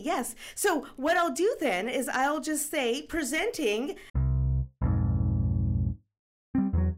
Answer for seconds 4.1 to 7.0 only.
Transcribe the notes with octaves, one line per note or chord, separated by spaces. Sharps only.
C2
B1 F2 G#2
G3 C4
E2 F#3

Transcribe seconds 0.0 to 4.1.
yes. So what I'll do then is I'll just say, presenting